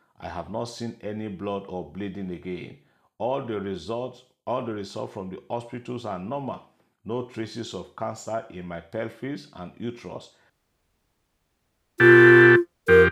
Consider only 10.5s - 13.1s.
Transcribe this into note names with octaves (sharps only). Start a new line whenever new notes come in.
B2 F4 G4 A4
F2 G4 A#4